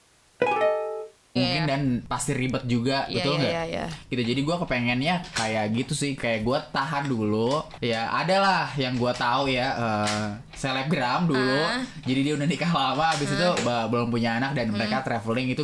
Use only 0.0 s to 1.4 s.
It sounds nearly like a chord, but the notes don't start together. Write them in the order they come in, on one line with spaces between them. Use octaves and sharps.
B4 G#5 G4 A4 D#5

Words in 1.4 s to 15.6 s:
mungkin dan pasti ribet juga, Iya, betul iya, nggak? iya, iya. Gitu. Jadi gua kepengennya kayak gitu sih, kayak gua tahan dulu. Ya adalah yang gua tahu ya eh, selebgram dulu. Ah. Jadi dia udah nikah lama, habis itu ba- belum punya anak dan mereka traveling itu